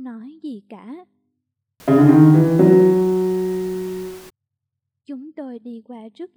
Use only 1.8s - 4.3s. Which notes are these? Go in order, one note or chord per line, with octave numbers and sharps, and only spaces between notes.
C#3
D3
D#3
E3
F#3